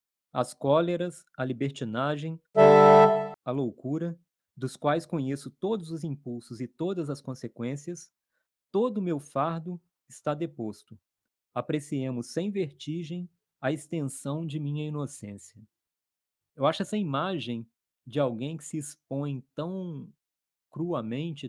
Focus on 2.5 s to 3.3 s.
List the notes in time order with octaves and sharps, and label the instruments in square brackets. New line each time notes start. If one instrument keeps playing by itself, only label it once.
[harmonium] D3 G3 A4 E5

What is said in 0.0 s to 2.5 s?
As cóleras, a libertinagem,